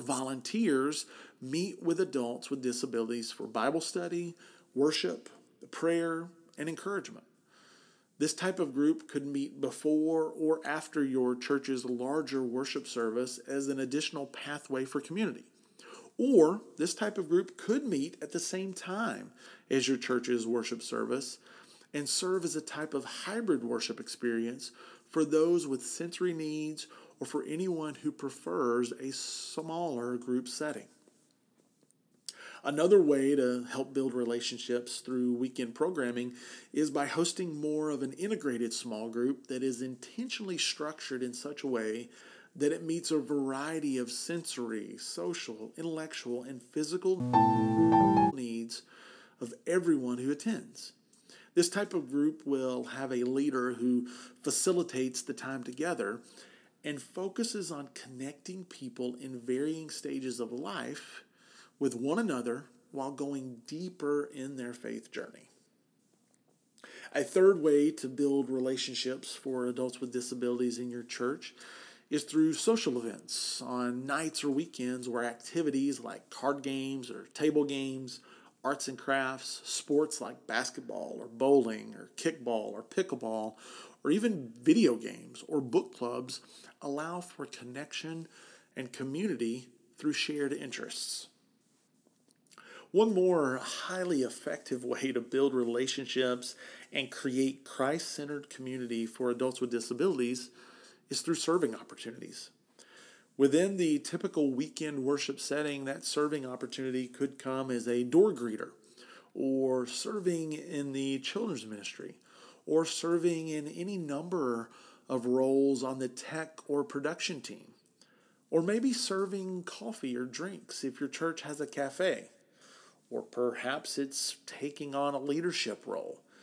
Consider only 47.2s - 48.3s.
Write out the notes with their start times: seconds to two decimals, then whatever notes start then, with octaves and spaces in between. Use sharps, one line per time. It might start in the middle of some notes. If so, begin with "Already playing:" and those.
Already playing: B2
47.33 A2 G5 A5
47.55 A2
47.77 E3
47.92 G5 A5
48.00 G3
48.17 G#5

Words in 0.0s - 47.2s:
volunteers meet with adults with disabilities for Bible study, worship, prayer, and encouragement. This type of group could meet before or after your church's larger worship service as an additional pathway for community. Or this type of group could meet at the same time as your church's worship service and serve as a type of hybrid worship experience for those with sensory needs or for anyone who prefers a smaller group setting. Another way to help build relationships through weekend programming is by hosting more of an integrated small group that is intentionally structured in such a way that it meets a variety of sensory, social, intellectual, and physical